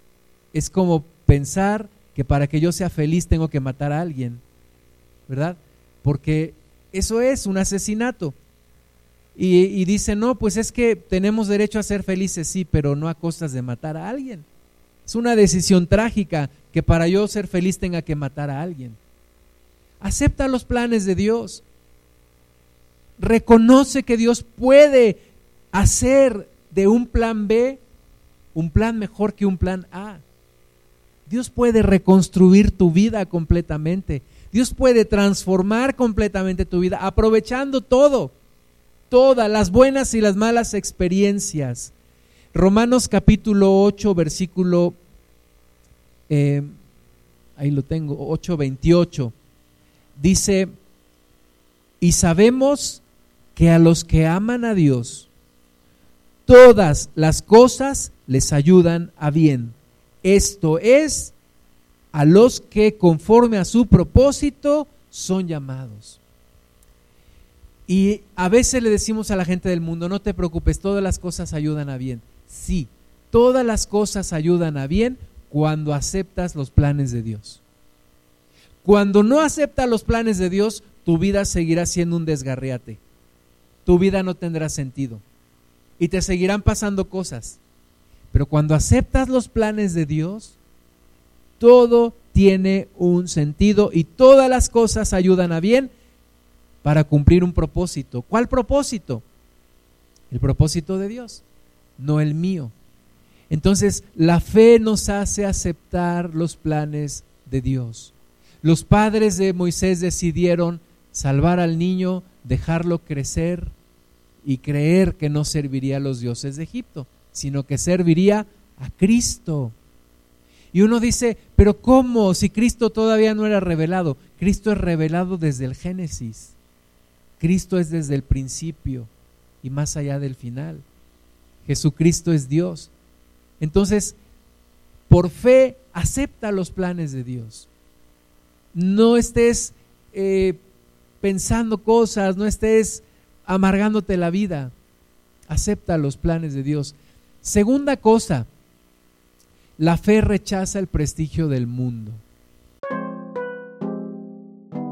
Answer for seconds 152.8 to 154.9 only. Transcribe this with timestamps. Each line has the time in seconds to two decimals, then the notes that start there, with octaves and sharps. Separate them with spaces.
152.83 C#5
152.90 F3 G#3 C4 C5
153.36 B4
153.81 F3 G#3 C4 G4
154.72 D#3 G3 B3